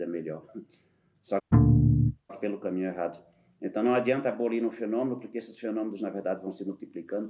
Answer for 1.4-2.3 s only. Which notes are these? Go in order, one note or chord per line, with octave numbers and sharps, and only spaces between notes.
D1 D2 A#2 D3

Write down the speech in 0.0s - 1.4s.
melhor. Só